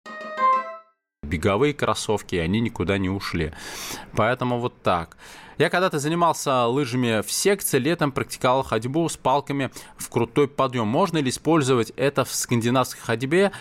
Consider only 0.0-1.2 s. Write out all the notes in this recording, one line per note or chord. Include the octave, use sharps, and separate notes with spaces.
D#5
D#5
C5
E5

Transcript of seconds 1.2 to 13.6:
беговые кроссовки, они никуда не ушли. Поэтому вот так. Я когда-то занимался лыжами в секции, летом практиковал ходьбу с палками в крутой подъем. Можно ли использовать это в скандинавской ходьбе,